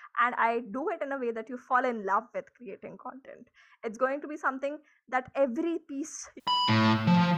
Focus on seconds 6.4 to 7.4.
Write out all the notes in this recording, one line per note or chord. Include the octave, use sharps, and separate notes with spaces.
B5
A2
F3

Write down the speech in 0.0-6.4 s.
and i do it in a way that you fall in love with creating content. It's going to be something that every piece